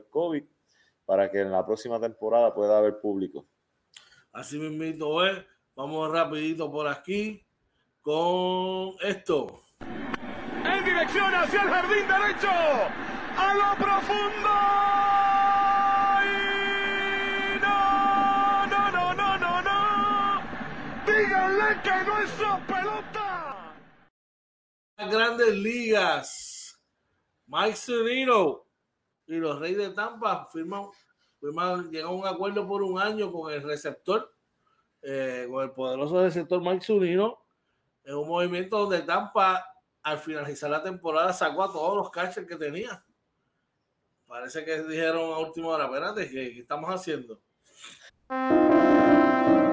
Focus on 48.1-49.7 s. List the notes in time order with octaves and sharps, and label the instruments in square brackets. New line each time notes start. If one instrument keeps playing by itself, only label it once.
[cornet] C4
[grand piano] D#4 F4
[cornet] C4 [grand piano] D4 E4
[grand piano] D#4 F4
D4 E4
D#4 F4
D4 E4
C#4 D#4